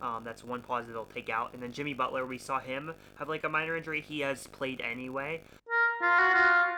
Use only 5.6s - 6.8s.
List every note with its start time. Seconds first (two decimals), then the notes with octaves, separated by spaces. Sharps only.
5.69 A#4
6.02 F4
6.19 F#4
6.34 F4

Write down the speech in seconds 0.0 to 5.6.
Um, that's one positive they'll take out. And then Jimmy Butler, we saw him have like a minor injury. He has played anyway,